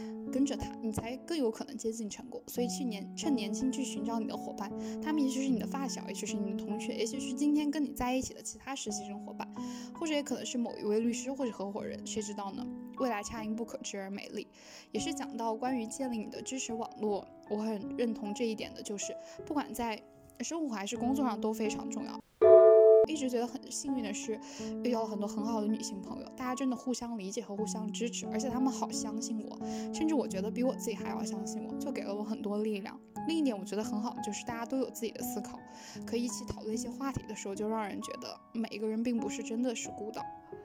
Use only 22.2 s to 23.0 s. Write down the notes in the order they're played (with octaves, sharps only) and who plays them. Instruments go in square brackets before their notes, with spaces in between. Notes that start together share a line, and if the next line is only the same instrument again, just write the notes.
[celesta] F#4 A4 E5